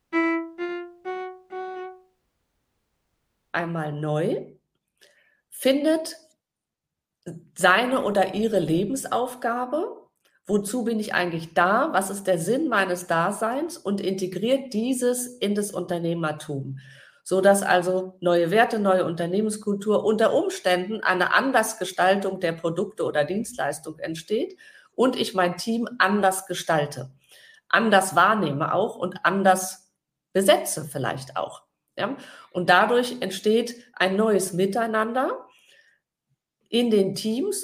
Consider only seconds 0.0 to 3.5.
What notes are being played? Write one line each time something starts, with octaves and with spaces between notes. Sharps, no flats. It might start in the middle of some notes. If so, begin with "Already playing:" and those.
E4
F4
F#4
F#4